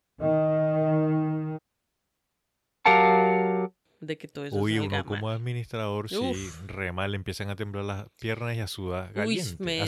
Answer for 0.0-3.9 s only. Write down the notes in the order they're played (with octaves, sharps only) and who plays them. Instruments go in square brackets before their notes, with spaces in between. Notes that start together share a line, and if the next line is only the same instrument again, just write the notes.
[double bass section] D#3 [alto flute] D#5
[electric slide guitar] F#3 G4 A#4 F5 F#5 A5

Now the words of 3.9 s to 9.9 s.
de que todo eso Uy, uno como administrador, sí, Uf. re mal, le empiezan a temblar las piernas y a sudar Uy, caliente, me a